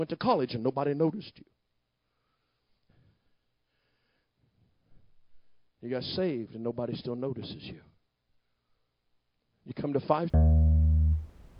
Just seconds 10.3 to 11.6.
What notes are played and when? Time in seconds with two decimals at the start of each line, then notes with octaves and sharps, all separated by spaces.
10.34 D#2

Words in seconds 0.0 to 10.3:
went to college and nobody noticed you. You got saved and nobody still notices you. You come to Five